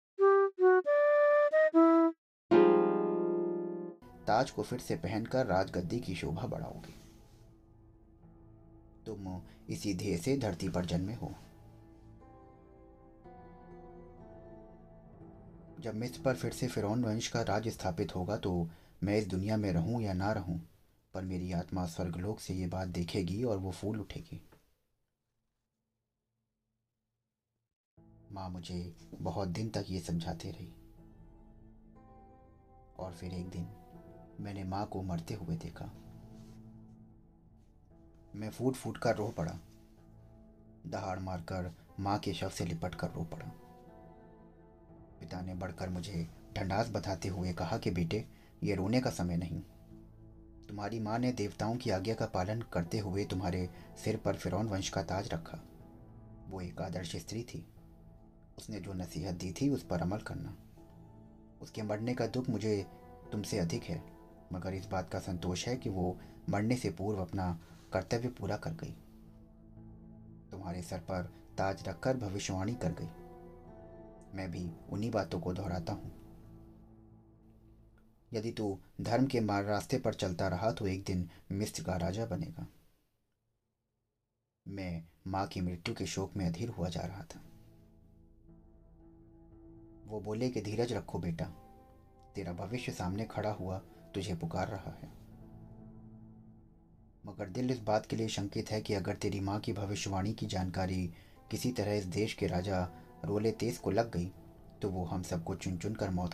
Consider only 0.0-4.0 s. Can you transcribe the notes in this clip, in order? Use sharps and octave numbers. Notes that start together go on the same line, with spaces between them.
G4
F#4
D5
D#5
E4
F3 G3 G#3 C4 D#4 F4